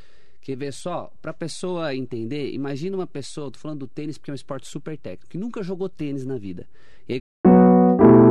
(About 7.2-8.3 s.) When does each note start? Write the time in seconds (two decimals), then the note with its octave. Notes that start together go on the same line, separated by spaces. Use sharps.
7.45 F#3 B3 F#4
7.99 B2 A3 E4 G4